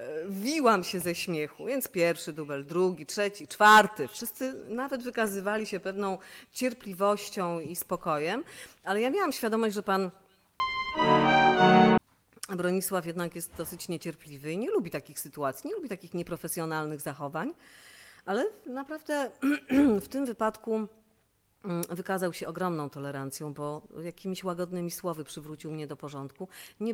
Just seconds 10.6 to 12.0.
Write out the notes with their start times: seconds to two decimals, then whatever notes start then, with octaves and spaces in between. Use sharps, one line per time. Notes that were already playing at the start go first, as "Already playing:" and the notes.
Already playing: C6
10.96 D3 F#3 A#3 D#4 B5
11.28 G5
11.58 D#3 F#3 A3 F#5